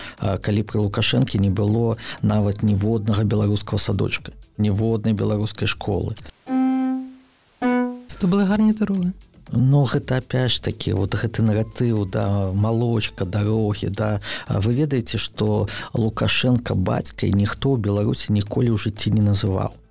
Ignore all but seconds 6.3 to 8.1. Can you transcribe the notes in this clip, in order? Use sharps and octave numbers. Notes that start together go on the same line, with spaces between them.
C4
B3